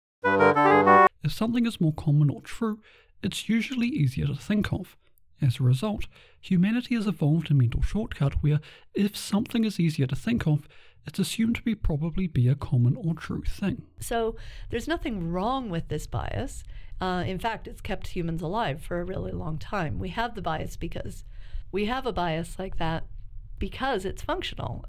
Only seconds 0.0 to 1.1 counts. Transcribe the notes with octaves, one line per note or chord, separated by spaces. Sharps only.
G2 B4
D3 A#4
D3 A4
G4
G2 G#4
G3 F#4